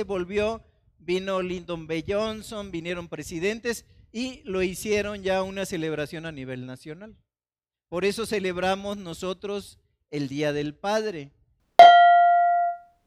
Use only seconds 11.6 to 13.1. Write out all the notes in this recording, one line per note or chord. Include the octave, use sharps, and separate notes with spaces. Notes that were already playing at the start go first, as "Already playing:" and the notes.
F5